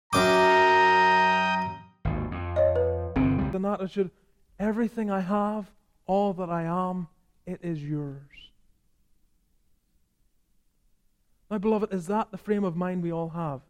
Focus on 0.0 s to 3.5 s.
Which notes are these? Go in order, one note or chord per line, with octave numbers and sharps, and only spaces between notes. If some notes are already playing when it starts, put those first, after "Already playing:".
F#2 G5 A#5 D6 D#6
G#1 D#2
F2
C#5 D#5
B4
G1 C3 C4
C#2 G3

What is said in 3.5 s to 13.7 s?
an attitude everything I have, all that I am, it is yours. My beloved, is that the frame of mind we all have?